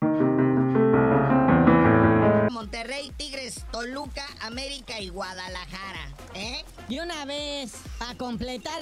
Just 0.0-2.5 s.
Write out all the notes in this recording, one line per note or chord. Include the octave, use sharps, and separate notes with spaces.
D#3
C3
C3
C3
A3
C2
C#3
C4
E2
E3
A2
A2
G#3